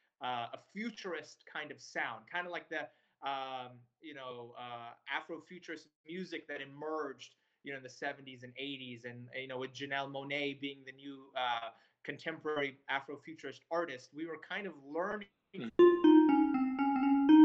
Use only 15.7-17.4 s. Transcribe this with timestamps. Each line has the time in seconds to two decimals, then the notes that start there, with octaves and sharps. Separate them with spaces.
15.79 F4
16.04 D#4
16.29 C#4
16.54 C4
16.79 C#4
16.96 C4
17.03 C#4
17.29 D#4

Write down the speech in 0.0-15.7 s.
uh, a futurist kind of sound, kind of like the um, you know uh, Afrofuturist music that emerged you know in the 70s and 80s and you know with Janelle Monáe being the new uh, contemporary Afrofuturist artist, we were kind of learning mm-hmm.